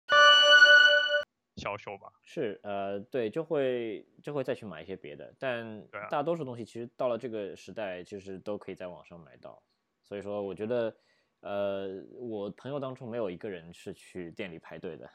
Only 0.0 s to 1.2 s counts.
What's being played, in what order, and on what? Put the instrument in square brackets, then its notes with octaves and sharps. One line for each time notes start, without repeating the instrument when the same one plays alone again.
[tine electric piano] D5 [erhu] F#6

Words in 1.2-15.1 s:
销售吧。是，呃，对，就会就会再去买一些别的，但大多数东西其实到了这个时代，其实都可以在网上买到。所以说，我觉得，呃，我朋友当中没有一个人是去店里排队的。